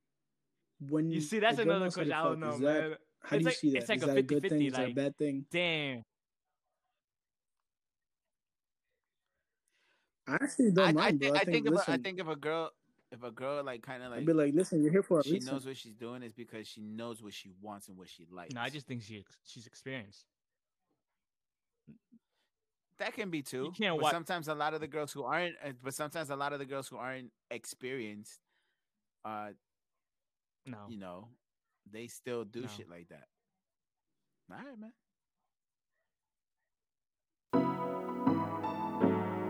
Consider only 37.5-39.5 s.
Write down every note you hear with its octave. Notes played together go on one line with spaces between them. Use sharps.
C#3 F#3 B3 E4 B5
B5
G#2 E3 B3 B5
A5
G#2 F#3 A3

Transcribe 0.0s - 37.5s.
when You see, that's another knows how to question. I don't know, is that- man. How do you like- see that? it's like Is a that a good 50-50, thing? Is that a bad thing? Damn. I actually don't I, I, mind, think, bro. I think if a, I listen, think if a girl if a girl like kind of I'd like be like, listen, you're here for a she reason. knows what she's doing is because she knows what she wants and what she likes. No, I just think she she's experienced. that can be too. You can't but watch- sometimes a lot of the girls who aren't, uh, but sometimes a lot of the girls who aren't experienced, uh, No, you know, they still do No. shit like that. All right, man.